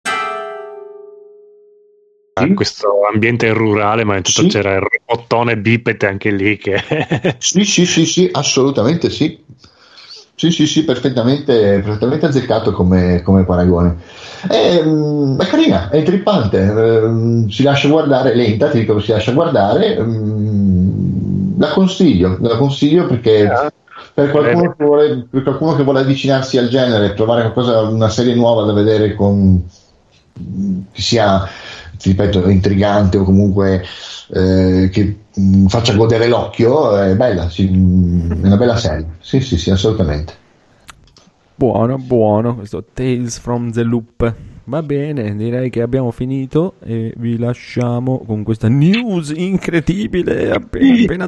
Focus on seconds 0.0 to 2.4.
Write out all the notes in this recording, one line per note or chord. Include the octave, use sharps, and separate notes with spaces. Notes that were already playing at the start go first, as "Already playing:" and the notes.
G4 G#4 E5 F#5 G5 A5